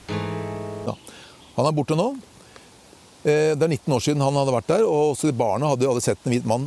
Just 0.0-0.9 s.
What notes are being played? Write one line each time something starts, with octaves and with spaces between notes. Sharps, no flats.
G#2 E3 A3